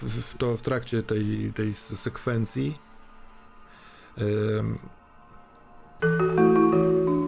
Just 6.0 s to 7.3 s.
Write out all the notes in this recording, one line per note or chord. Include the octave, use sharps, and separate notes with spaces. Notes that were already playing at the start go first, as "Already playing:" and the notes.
E3 A4
F#4
F#4
A3 E4
E4
E3 F#4
D4